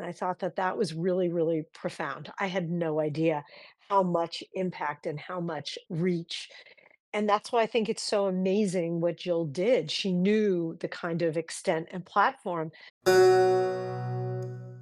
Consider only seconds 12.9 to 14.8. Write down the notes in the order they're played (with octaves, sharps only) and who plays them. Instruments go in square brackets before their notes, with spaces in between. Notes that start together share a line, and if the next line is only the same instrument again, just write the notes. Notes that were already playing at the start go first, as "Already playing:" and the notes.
[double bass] B2 [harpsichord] F#3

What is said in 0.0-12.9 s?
I thought that that was really, really profound. I had no idea how much impact and how much reach And that's why I think it's so amazing what Jill did. She knew the kind of extent and platform